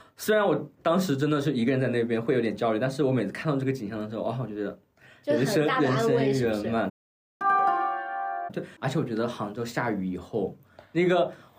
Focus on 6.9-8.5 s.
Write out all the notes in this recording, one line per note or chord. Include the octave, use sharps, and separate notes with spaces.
G4
G5
C#5
F4